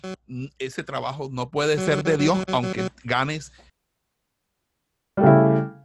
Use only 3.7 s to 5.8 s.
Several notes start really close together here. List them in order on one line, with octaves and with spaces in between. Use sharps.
G3 A3 C#3 E4